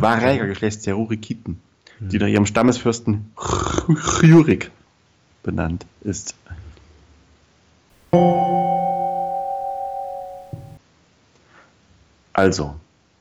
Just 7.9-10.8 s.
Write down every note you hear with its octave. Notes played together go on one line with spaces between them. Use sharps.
F3 C#5 F#5 G5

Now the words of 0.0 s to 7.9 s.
Varäger-Geschlechts der Urikiden, die nach ihrem Stammesfürsten Chjurik benannt ist.